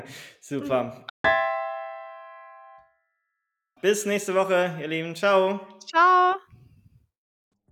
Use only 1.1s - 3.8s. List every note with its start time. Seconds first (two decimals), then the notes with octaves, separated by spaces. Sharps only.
1.24 E5 G5 C6 G#6 A6 B6